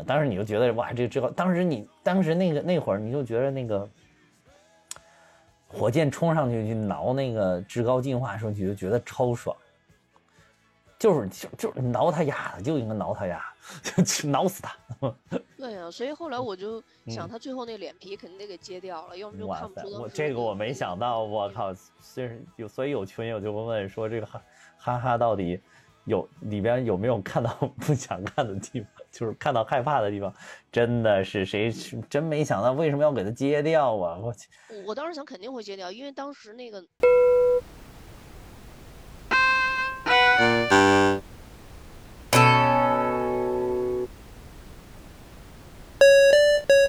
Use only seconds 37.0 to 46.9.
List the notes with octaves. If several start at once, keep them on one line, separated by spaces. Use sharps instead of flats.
B4
C5
B4 F#5
A#2 D5
G2
B2 C#4 G#4 A4
C#5
D5
C#5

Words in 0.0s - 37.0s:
当时你就觉得哇，这个之后，当时你当时那个那会儿，你就觉得那个火箭冲上去去挠那个至高进化的时候，你就觉得超爽，就是就就是挠他丫的，就应该挠他丫，就 挠死他。对呀，所以后来我就想，他最后那脸皮肯定得给揭掉了，要不就看不出。我这个我没想到，我靠！虽然有，所以有群友就会问说，这个哈哈哈到底。有里边有没有看到不想看的地方？就是看到害怕的地方，真的是谁真没想到为什么要给他揭掉啊！我去，我当时想肯定会揭掉，因为当时那个